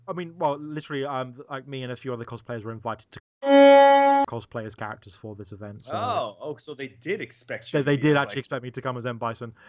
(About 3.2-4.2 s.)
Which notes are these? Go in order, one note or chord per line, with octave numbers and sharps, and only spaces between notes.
C#4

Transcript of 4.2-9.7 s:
cosplay as characters for this event. So Oh, oh, so they did expect you. they, they did actually Bison. expect me to come as M Bison,